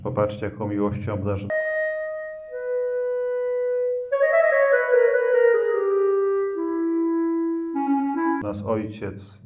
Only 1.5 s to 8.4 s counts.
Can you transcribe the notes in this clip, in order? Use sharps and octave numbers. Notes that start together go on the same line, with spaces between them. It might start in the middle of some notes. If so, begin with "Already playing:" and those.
Already playing: D#5
B4
C#5
D#5
E5
D#5
C#5
B4
A#4
C#5
B4
A#4
G#4
G4
E4
C#4
C#4
C#4
E4